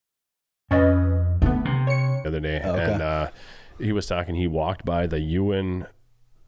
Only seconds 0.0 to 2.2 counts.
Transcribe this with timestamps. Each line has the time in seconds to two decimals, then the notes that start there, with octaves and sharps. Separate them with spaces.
0.71 F2 C#4 B4 D#5
1.42 A3 B3 D4
1.65 C3
1.87 C#5 C#7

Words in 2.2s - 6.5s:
other day, Oh, okay. and uh, he was talking. He walked by the Ewen,